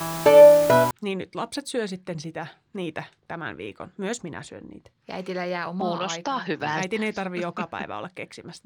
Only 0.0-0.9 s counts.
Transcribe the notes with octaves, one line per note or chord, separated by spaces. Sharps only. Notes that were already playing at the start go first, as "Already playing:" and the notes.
Already playing: E3
D4 A4 D5
B2 B4 E5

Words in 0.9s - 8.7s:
Niin nyt lapset syö sitten sitä, niitä tämän viikon. Myös minä syön niitä. Ja äitillä jää omaa Kuulostaa aikaa. hyvältä. Äitin ei tarvi joka päivä olla keksimästä,